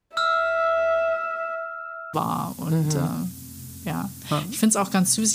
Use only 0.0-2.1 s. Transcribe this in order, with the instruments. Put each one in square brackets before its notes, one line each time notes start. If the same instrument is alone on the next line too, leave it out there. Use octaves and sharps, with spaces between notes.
[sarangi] E5 [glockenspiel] E6 F6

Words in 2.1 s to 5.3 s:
war. Und Mhm. äh, ja. Ich finde es auch ganz süß.